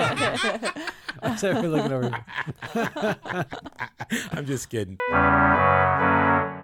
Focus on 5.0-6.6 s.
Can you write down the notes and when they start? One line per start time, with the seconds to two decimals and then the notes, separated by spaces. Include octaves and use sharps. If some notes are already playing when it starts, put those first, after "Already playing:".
Already playing: B4
5.10 E2 C#3 G3 C#4
5.53 F#2 C#3 F#3 B4
5.98 F#2 D3 F#3 A#3 C#4 B4